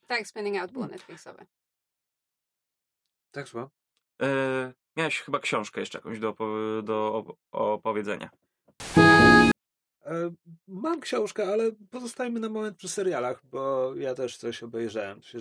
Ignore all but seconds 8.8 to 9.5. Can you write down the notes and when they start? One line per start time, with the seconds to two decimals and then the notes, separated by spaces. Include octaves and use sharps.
8.96 E3 G#4
9.19 A#1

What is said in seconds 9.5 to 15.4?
E, mam książkę, ale pozostajmy na moment przy serialach, bo ja też coś obejrzałem, to się